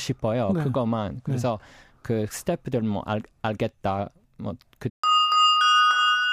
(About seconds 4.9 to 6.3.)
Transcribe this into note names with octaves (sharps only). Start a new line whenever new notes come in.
D#6
D#6
F#6
D#6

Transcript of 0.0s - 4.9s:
싶어요. 네. 그것만. 그래서 네. 그 스태프들 뭐 알, 알겠다. 뭐그